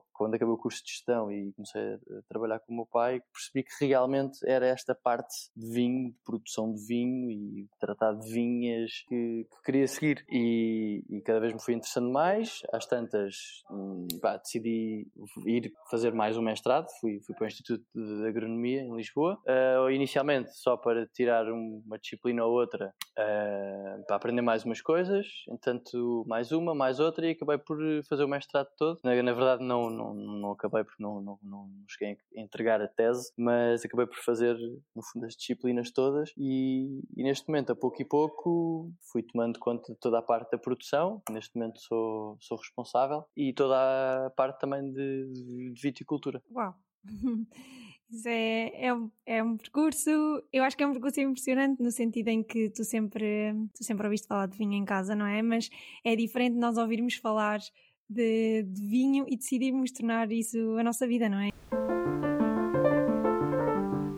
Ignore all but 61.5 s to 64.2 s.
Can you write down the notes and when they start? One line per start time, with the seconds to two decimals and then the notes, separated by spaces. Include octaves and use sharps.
61.72 A3 C5
61.89 F4
62.05 D3
62.23 D4
62.40 A3
62.56 F4
62.74 D3 C5
62.84 D5
62.91 D4
62.97 C5
63.08 A3
63.24 F4 A4
63.41 D3
63.52 C5
63.58 D4 A#4
63.67 A4
63.75 G3 G4
63.92 D3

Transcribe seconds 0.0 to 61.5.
quando acabei o curso de gestão e comecei a, trabalhar com o meu pai, percebi que realmente era esta parte de vinho, de produção de vinho e tratar de vinhas que, que queria seguir. E, e cada vez me fui interessando mais. Às tantas, hum, pá, decidi ir fazer mais um mestrado. Fui, fui para o Instituto de Agronomia em Lisboa. Ah, inicialmente só para tirar um- uma disciplina ou outra ah, para aprender mais umas coisas, entanto mais uma, mais outra e acabei por fazer o mestrado todo. Na, na verdade não, não, não acabei porque não, não, não cheguei a entregar a tese, mas acabei por fazer no fundo as disciplinas todas e, e neste momento a pouco e pouco fui tomando conta de toda a parte da produção, neste momento sou, sou responsável e toda a parte também de, de viticultura. Uau! Isso é, é, um- é um percurso, eu acho que é um percurso impressionante no sentido em que tu sempre, tu sempre ouviste falar de vinho em casa, não é? Mas é diferente nós ouvirmos falar de, de, vinho e decidimos tornar isso a nossa vida, não é?